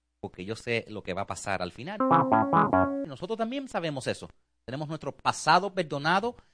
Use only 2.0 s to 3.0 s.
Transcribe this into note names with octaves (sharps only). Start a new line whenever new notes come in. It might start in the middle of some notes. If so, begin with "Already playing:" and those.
Already playing: C4
C#3 E3
A2 C#4
E3 G#3
F#2 C#4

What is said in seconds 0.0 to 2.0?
porque yo sé lo que va a pasar al final.